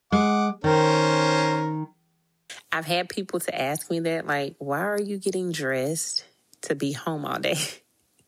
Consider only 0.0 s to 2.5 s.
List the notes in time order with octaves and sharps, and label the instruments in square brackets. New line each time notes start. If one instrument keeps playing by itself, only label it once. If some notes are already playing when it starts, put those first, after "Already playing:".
[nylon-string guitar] G#3 [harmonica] F#5 D6
[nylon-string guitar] D#3 [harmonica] C#4 A#4 C5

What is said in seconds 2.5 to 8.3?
I've had people to ask me that, like, why are you getting dressed to be home all day?